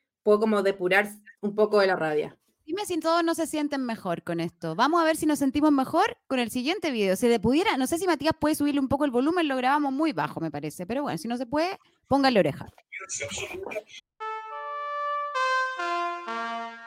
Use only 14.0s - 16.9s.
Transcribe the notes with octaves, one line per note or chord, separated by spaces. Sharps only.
A4
D5
C5
F4
A#3